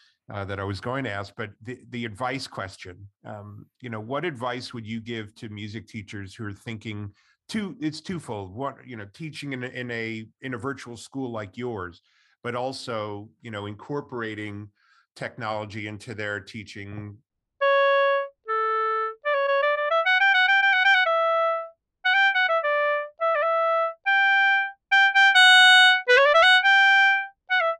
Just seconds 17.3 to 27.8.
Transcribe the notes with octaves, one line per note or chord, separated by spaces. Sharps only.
C#5
A4
D5
C#5
C#5
D5
D5
E5
F#5
G5
F#5
G5
G5
F#5
G5
F#5
E5
F#5
G5
F#5
E5
D5
E5
D5
E5
G5
G5
G5
F#5
B4
C#5
D5
E5
F#5
G5
F#5
E5